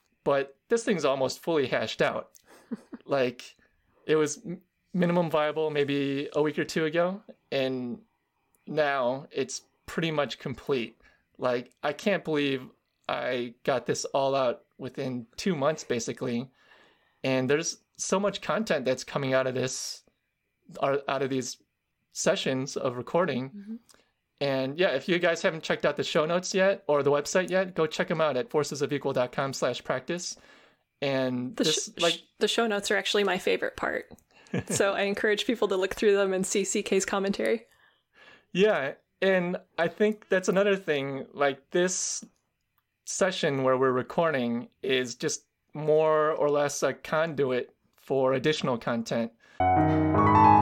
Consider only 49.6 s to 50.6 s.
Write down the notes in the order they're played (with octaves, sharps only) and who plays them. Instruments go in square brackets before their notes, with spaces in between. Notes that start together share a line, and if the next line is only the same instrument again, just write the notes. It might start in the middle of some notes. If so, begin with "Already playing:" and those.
Already playing: [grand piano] F#2 F#5
D#3
G#2 C#6
B5
A5
G#5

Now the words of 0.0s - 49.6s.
but this thing's almost fully hashed out. like it was minimum viable maybe a week or two ago and now it's pretty much complete. Like I can't believe I got this all out within two months, basically. And there's so much content that's coming out of this, out of these sessions of recording. Mm-hmm. And yeah, if you guys haven't checked out the show notes yet or the website yet, go check them out at forcesofequal.com slash practice. And the this, sh- like the show notes are actually my favorite part. so I encourage people to look through them and see CK's commentary. Yeah, and I think that's another thing. Like this session where we're recording is just more or less a conduit for additional content.